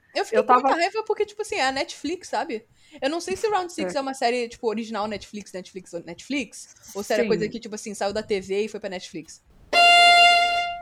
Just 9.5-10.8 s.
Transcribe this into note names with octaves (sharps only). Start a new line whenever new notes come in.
F5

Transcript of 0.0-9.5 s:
Eu fiquei Eu tava- com muita raiva porque, tipo assim, é a Netflix, sabe? Eu não sei se Round Six é, uma série, tipo, original Netflix, Netflix, Netflix. Ou se era Sim. coisa que, tipo assim, saiu da TV e foi pra Netflix.